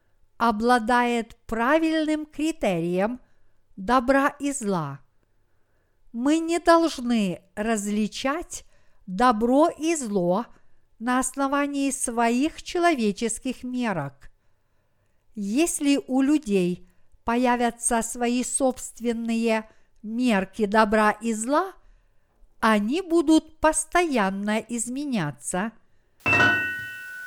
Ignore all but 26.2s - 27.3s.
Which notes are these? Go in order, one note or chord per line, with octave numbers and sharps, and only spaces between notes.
E7
A#6
F#6